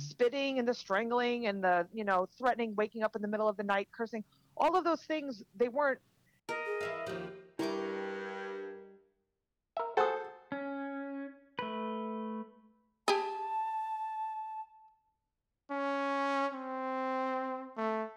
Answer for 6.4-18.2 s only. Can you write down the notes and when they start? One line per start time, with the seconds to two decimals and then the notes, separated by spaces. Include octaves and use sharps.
6.49 A#4 D#5
6.66 G#4
6.81 E3 E5 F5
7.06 D#2 F3 G4
7.59 G2 G3 E4 A#4 D#5 C#6 D6
9.77 A#4 E5
9.97 F#4 G#4 A4 C5 F#5
10.52 C#4
11.59 A3 B4
13.08 G4 G#4 A5
15.71 C#4
16.54 C4
17.77 A3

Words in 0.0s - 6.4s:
spitting and the strangling and the you know threatening, waking up in the middle of the night, cursing, all of those things they weren't.